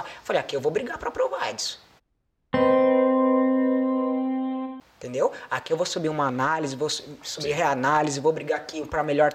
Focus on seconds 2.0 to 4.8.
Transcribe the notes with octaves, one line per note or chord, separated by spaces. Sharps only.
C4 B4 D#5 B5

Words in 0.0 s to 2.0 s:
Eu falei, aqui eu vou brigar para aprovar, Edson.